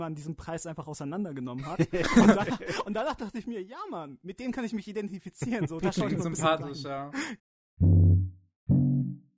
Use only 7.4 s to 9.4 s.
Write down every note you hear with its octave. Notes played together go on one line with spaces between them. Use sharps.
F#2 E3 B3 D4
C#3 F#3 B3 D4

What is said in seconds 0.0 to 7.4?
an diesem Preis einfach auseinandergenommen hat. und, danach, und, danach, dachte ich mir, ja Mann, mit dem kann ich mich identifizieren. So, das klingt sympathisch, ja.